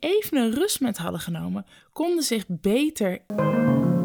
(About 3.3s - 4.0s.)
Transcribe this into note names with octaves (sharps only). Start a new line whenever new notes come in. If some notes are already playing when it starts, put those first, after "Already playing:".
Already playing: G#3
D#3 C5
A#3
C#3
F3